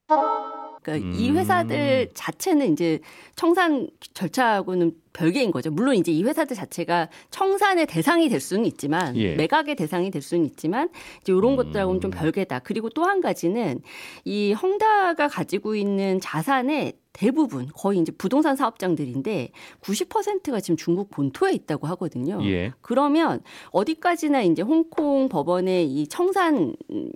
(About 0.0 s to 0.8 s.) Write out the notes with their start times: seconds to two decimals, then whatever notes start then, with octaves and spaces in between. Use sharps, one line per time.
0.10 D#4
0.16 C#4
0.21 A4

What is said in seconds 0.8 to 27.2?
그러니까 음. 이 회사들 자체는 이제 청산 절차하고는 별개인 거죠. 물론 이제 이 회사들 자체가 청산의 대상이 될 수는 있지만 예. 매각의 대상이 될 수는 있지만 이제 이런 음. 것들하고는 좀 별개다. 그리고 또 한 가지는 이 헝다가 가지고 있는 자산의 대부분 거의 이제 부동산 사업장들인데 90%가 지금 중국 본토에 있다고 하거든요. 예. 그러면 어디까지나 이제 홍콩 법원의 이 청산